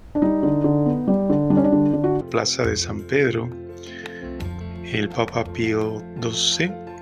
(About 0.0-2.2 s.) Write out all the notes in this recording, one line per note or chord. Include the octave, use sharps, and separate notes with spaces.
D4
G3 D#4
D3
D3
B3
G3
D3
G3 D4
C#4
D4
D3
D3
F#4